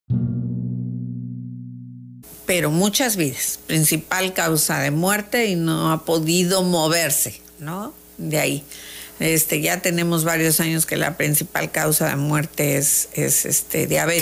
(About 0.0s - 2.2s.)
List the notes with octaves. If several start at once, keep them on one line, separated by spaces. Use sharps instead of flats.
B2 F#3 A#3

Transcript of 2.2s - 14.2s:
Pero muchas vidas, principal causa de muerte y no ha podido moverse, ¿no? De ahí. Este, ya tenemos varios años que la principal causa de muerte es, es este, diabetes.